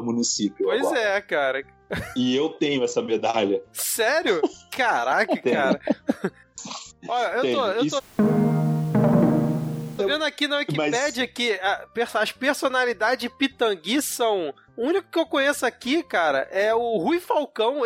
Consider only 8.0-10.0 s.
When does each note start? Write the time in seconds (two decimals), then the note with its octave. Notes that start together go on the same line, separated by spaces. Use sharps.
8.19 D#3 G#3 A#3
8.94 C3 D#3 G#3 A#3
9.04 G3
9.13 F3
9.22 D#3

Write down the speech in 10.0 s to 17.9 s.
é- vendo aqui na Wikipédia que a- as personalidades de Pitangui são. O único que eu conheço aqui, cara, é o Rui Falcão,